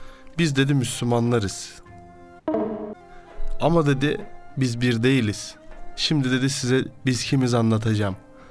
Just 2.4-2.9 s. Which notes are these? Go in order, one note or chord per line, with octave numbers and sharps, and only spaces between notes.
D#4
A3
G#3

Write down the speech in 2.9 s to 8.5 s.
Ama dedi biz bir değiliz. Şimdi dedi size biz kimiz anlatacağım.